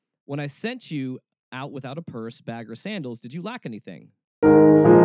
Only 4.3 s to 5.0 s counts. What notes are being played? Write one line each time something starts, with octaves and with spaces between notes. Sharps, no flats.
G#2 D#3 G#3 A#4
A#2 F3 G#3